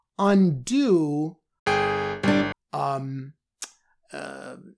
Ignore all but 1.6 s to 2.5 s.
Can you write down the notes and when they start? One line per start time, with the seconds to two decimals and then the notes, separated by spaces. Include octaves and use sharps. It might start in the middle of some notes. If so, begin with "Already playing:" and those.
1.66 G1 G#4 G5
2.23 G1 G3 D4